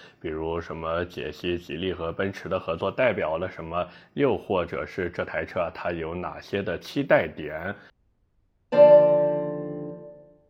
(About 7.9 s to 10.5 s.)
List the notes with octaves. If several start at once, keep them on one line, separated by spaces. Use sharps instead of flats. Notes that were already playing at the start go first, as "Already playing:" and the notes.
D#2 D3 F3 C4 D5 A5